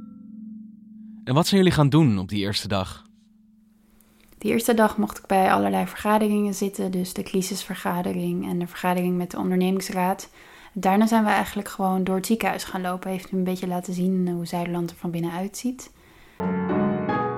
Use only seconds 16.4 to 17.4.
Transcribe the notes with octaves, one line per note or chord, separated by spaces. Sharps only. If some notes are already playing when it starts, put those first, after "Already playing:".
Already playing: F#2 D3 A4 A5
D3 G#3 D4 F#4
B2 G#4 G#5